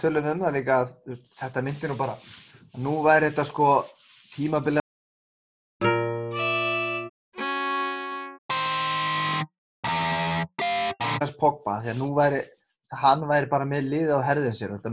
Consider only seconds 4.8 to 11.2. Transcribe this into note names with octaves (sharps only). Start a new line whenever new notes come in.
A#2 A#4
D5 E5
C#4 F#4
D#3 C5
B1 E2
G4 F5
A#2 D3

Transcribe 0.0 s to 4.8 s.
tölum um það líka að þetta myndir nú bara, nú væri þetta sko tímabili